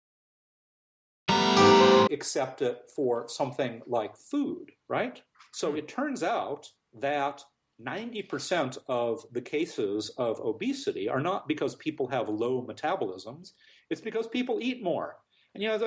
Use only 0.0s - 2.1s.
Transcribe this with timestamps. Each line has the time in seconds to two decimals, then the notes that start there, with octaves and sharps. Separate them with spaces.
1.29 A2 G3 A3 B3 A#5
1.57 G#2 G4
1.80 C5